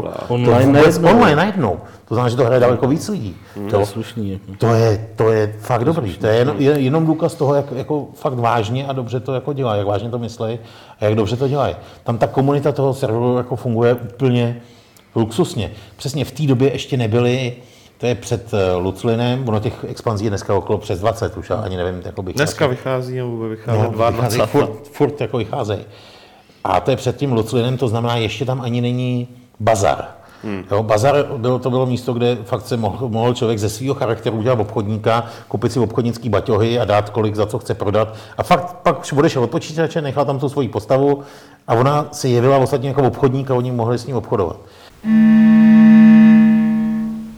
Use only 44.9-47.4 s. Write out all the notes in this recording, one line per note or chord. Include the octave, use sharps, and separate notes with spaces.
D#3 A3